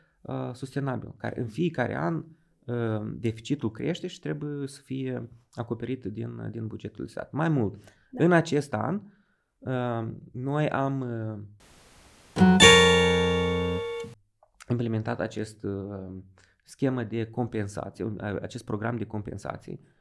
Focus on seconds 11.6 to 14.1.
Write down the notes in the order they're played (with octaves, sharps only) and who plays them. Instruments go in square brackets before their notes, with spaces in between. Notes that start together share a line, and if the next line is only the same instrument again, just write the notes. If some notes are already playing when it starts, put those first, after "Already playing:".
[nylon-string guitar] F2 E3 F#3
[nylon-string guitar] F2 F#4 G#5 [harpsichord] A#4 C#5 A5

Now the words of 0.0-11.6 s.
uh, sustenabil, care în fiecare an uh, deficitul crește și trebuie să fie acoperit din, din bugetul de stat. Mai mult, da. în acest an, noi am